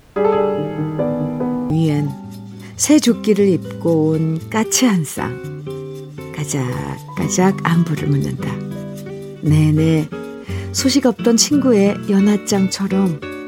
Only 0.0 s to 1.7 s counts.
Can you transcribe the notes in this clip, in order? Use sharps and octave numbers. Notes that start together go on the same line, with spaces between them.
G3 G#4
A4
G3 G#4
D#3
D#3
B3 D5
D#3
B3